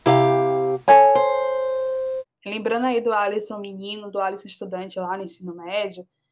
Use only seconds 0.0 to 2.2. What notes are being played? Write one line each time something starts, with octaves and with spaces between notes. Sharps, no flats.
C3 E4 G4 F5
A4 C#5 G#5
C5